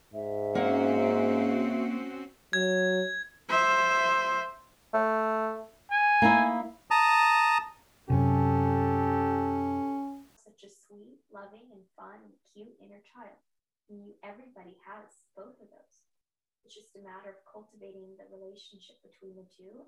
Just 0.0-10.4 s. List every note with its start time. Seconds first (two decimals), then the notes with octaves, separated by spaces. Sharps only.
0.14 G#2 E5
0.55 A#3 C4 C#4 F#4 F5 F#5
2.53 F#3 G#6
3.49 C5 E5
4.94 A3
5.91 G#5
6.22 A#3 D#4 E4
6.91 A5 A#5 D#6
8.10 F#2 C3 C#4 G4 A4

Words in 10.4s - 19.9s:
such a sweet, loving, and fun, and cute inner child. And you, everybody has both of those. It's just a matter of cultivating the relationship between the two